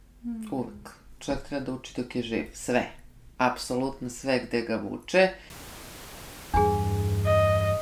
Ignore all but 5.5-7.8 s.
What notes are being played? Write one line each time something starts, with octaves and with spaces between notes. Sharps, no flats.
E2 G2 D4 G#4
D#5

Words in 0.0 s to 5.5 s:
Mm. Uvek. Čovjek treba da uči dok je živ. Sve. Apsolutno sve gde ga vuče,